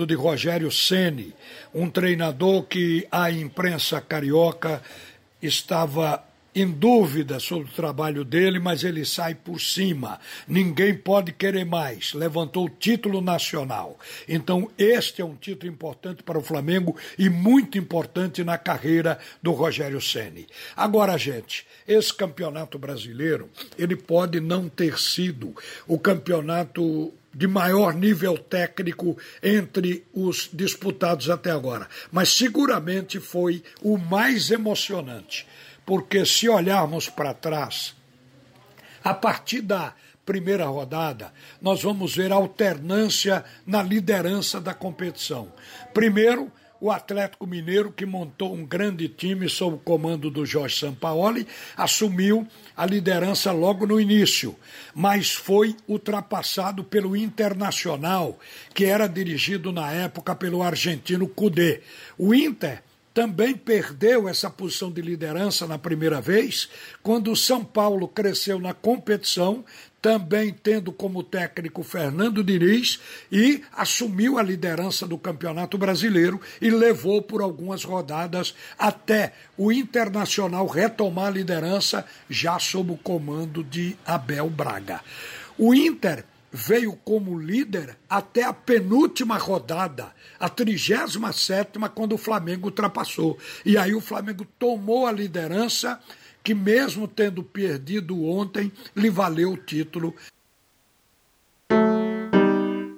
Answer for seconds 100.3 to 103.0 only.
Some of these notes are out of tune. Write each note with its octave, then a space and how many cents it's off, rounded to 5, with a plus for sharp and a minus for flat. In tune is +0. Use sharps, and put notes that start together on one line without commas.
F#3 +0 A3 -10
G3 +0 B3 +10 D#4 +0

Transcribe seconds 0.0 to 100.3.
de Rogério Ceni, um treinador que a imprensa carioca estava em dúvida sobre o trabalho dele, mas ele sai por cima. Ninguém pode querer mais. Levantou o título nacional. Então, este é um título importante para o Flamengo e muito importante na carreira do Rogério Ceni. Agora, gente, esse campeonato brasileiro, ele pode não ter sido o campeonato de maior nível técnico entre os disputados até agora, mas seguramente foi o mais emocionante porque se olharmos para trás, a partir da primeira rodada, nós vamos ver alternância na liderança da competição. Primeiro, o Atlético Mineiro, que montou um grande time sob o comando do Jorge Sampaoli, assumiu a liderança logo no início, mas foi ultrapassado pelo Internacional, que era dirigido na época pelo argentino Cudê. O Inter também perdeu essa posição de liderança na primeira vez, quando o São Paulo cresceu na competição, também tendo como técnico Fernando Diniz e assumiu a liderança do Campeonato Brasileiro e levou por algumas rodadas até o Internacional retomar a liderança já sob o comando de Abel Braga. O Inter veio como líder até a penúltima rodada, a 37, quando o Flamengo ultrapassou. E aí o Flamengo tomou a liderança, que mesmo tendo perdido ontem, lhe valeu o título